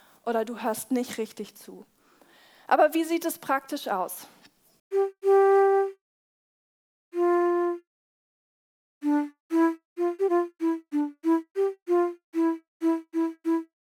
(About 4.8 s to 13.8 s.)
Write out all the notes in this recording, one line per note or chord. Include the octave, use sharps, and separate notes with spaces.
G4
G4
F4
D4
E4
F4
G4
F4
E4
D4
E4
G4
F4
E4
E4
E4
E4